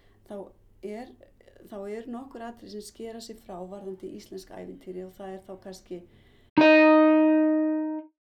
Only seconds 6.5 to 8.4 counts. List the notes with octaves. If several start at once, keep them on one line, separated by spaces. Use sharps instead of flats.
D#4 D#5